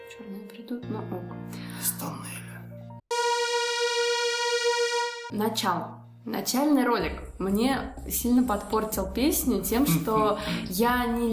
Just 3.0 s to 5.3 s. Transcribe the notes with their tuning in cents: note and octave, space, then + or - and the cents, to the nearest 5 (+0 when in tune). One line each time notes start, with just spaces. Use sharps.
A#4 +35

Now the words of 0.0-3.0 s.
Черные придут на ок. Из тоннеля.